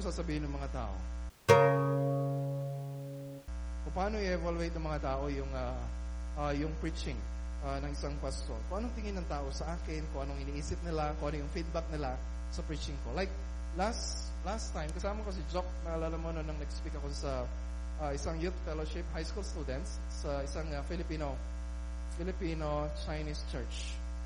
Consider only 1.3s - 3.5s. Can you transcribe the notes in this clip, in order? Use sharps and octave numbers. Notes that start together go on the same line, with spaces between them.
C#3 A#4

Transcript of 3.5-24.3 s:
Kung paano i-evaluate ng mga tao yung uh, uh, yung preaching uh, ng isang pastor. Kung anong tingin ng tao sa akin, kung anong iniisip nila, kung ano yung feedback nila sa preaching ko. Like, last last time, kasama ko si Jock, naalala mo na nang nag-speak ako sa uh, isang youth fellowship, high school students, sa isang uh, Filipino, Filipino Chinese church